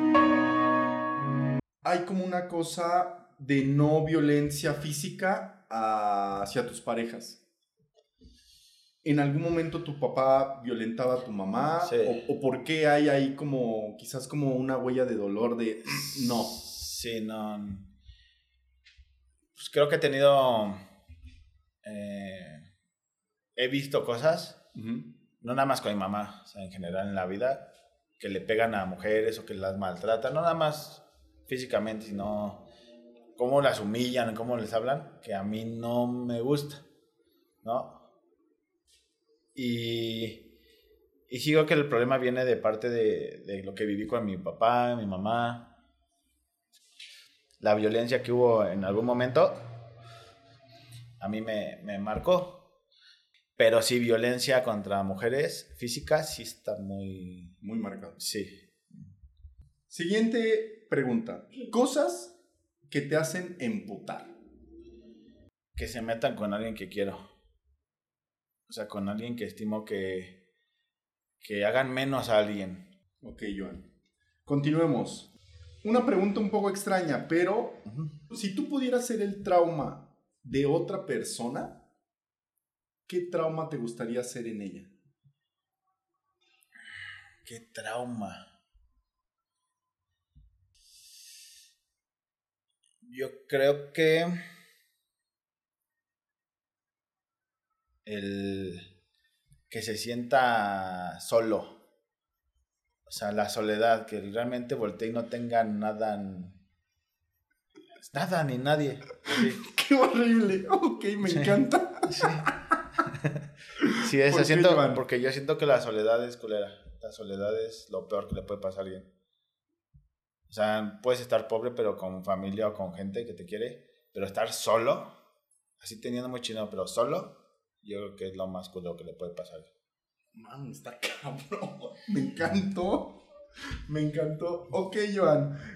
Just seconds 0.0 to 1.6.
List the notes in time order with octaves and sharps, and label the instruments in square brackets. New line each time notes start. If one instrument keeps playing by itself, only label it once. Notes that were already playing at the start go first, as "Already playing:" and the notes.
Already playing: [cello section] B2 B3 D#4
[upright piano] C#5
[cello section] C#3 B3 D#4